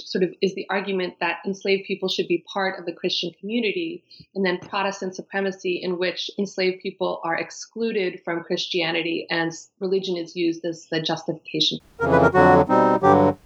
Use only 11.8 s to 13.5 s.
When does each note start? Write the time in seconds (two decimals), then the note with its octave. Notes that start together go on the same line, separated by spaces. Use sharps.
12.00 F2 C#3 E3 A#4
12.12 B4
12.22 A#4
12.34 F2 D3 F#3 F#4
12.68 B2 G3 C4 D#4
13.02 G2 D3 F#3 G4